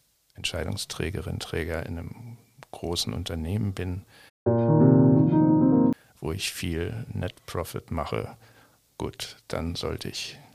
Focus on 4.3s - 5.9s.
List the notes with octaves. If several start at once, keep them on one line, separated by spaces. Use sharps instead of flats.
A#2
D#3
C3
D#3
F3
D#4
C4
D#4
C4
A#3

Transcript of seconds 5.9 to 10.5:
wo ich viel Net Profit mache, gut, dann sollte ich